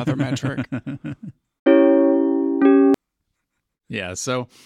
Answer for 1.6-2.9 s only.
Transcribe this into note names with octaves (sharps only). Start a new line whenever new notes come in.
C#4 E4 G4 C#5
C#4 G4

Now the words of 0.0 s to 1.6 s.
other metric?